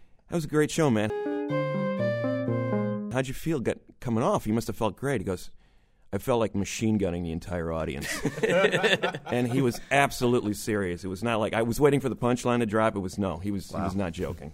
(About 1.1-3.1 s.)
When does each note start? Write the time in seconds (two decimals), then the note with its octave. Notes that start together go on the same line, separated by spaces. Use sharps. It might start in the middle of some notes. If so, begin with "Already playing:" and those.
Already playing: G#4
1.26 D4
1.50 D3 C5
1.74 G3
1.99 A#2 D5
2.24 C4
2.48 A#2 C5
2.73 G#3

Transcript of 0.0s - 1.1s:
that was a great show, man.